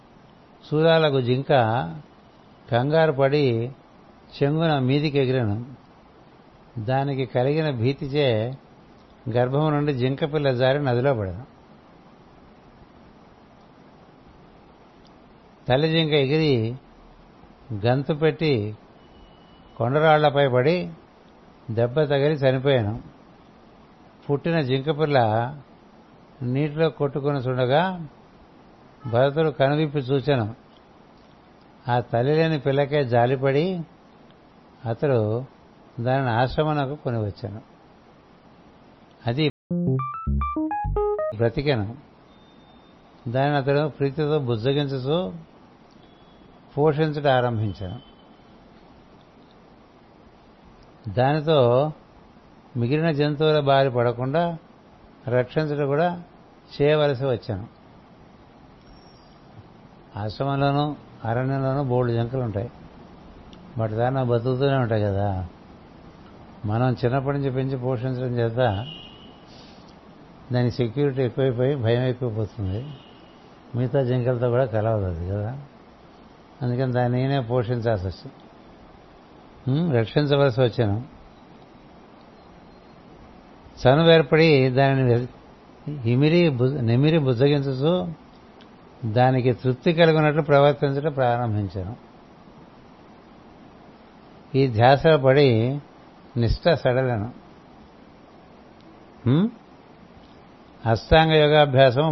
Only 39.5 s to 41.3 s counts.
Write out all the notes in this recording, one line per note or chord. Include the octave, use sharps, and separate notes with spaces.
F3
C3
D6
E6
C#2
D6
D#4
G#5
G1
G#4
D#5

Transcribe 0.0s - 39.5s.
సూరాలకు జింక కంగారు పడి చెంగున మీదికి ఎగిరాను. దానికి కలిగిన భీతిచే గర్భం నుండి జింక పిల్ల జారి నదిలో పడను. తల్లి జింక ఎగిరి గంతు పెట్టి కొండరాళ్ళపై పడి దెబ్బ తగిలి చనిపోయాను. పుట్టిన జింక పిల్ల నీటిలో కొట్టుకొని చూడగా భరతుడు కనువిప్పి చూచాను. ఆ తల్లి లేని పిల్లకే జాలిపడి అతడు దానిని ఆశ్రమనకు కొని వచ్చాను అది